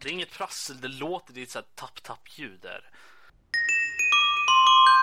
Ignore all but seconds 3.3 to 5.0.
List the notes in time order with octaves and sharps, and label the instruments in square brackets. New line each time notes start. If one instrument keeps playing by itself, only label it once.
[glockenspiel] A#6
E7
D#7
D6
D#7
C6
D6
G6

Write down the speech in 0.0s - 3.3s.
Det är inget prassel, det låter det är ett tapp-tapp-ljud där.